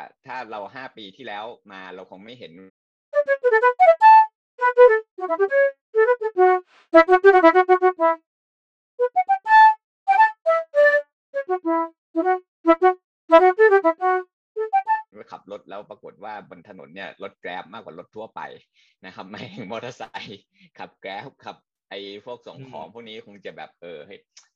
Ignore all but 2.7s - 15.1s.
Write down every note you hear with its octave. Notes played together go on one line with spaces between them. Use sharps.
D5
C#5
B4
A4
B4
F#5
E5
A5
B4
B4
A4
F#4
E4
G4
C#5
A4
B4
A4
F#4
E4
F#4
G4
F#4
E4
F#4
F#4
F#4
E4
B4
F#5
G5
A5
G5
A5
E5
D5
C#5
F#4
E4
E4
F#4
E4
F#4
E4
F#4
A4
G4
E4
F#4
A4
G5
A5